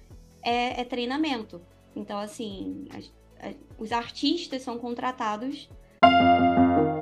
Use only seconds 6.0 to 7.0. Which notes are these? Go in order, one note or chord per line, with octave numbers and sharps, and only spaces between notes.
F2 F5
F2
F2
F2
D#3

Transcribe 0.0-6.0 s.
é, é treinamento. Então, assim, as- os artistas são contratados